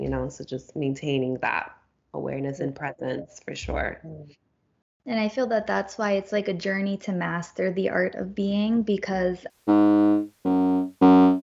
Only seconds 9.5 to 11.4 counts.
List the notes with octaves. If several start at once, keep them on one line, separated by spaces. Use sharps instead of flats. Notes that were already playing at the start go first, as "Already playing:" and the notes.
G#2
F#2
F#2